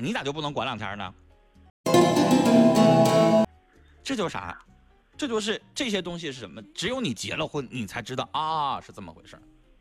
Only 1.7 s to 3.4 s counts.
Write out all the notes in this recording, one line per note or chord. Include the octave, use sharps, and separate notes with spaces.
G2 E3 C5
F4
E4
G2 E3 D4
C4
E2 C3 E3 A#3
E2 C3 E3 A3
F2 E3 A3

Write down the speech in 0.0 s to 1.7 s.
你咋就不能管两天呢？